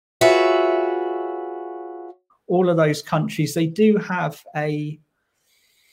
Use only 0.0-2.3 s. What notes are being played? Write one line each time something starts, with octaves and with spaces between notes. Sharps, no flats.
F4 F#4 G#4 B4 C#5 E5